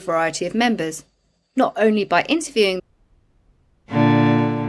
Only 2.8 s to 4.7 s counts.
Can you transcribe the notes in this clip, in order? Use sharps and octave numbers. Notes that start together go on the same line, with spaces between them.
A#2 D3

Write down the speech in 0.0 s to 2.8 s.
variety of members, not only by interviewing